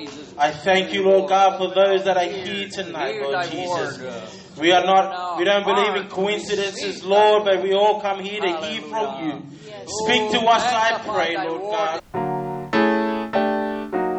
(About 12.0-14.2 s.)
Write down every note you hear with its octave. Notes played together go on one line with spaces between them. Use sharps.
D3 F#3 A#3
A3 C#4 E4 G#4
A3 D4 G4
F#3 A#3 D#4 F#4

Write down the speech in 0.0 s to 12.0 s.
I thank you, Lord God, for those that are here tonight, Lord Jesus. We are not, we don't believe in coincidences, Lord, but we all come here to hear from you. Speak to Oh, us, I pray, Lord God.